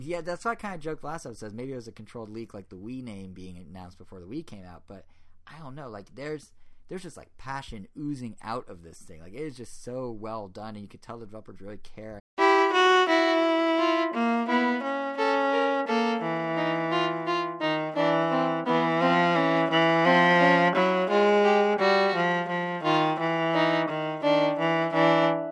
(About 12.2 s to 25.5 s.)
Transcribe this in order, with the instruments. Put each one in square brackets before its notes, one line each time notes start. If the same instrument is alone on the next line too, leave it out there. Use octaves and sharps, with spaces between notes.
[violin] E4 [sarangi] G4
[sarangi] F#4
[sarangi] E4 [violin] F#4
[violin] F4
[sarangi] A#3
[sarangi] B3 [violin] E4
[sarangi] C#4
[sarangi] C#4 [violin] A4
[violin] A#4
[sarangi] A#3 [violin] A4
[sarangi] E3
[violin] D#4
F4
F4
[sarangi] D#3 [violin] D#4
[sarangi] E3 [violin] D4
[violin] C4
[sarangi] E3 [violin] B3
[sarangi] F3 [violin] C4
[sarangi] E3 [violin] C#4
[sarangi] E3
[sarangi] F3 [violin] C4
[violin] C#4
[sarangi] F#3 [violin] E4
[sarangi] G#3 [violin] F4
[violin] G4
[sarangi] G3 [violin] F#4
[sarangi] F3
F3
[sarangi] D#3 [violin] F4
[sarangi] E3
[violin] D#4
[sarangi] D#3
[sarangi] D#3 [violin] D4
[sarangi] E3
[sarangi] E3 [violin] D4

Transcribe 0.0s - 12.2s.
Yeah, that's why I kind of joked last episode. Maybe it was a controlled leak, like the Wii name being announced before the Wii came out. But I don't know. Like there's there's just like passion oozing out of this thing. Like it is just so well done, and you could tell the developers really care.